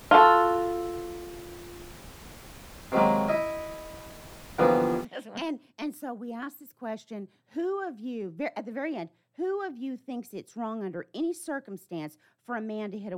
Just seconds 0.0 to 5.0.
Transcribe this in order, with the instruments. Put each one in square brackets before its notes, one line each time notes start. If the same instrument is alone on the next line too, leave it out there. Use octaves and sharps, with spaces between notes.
[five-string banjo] F4 F#4 A4
[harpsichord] C3 D#3 F#3 G#3 A#3
E4 D#5
A#2 D3 E3 F3 G3 B3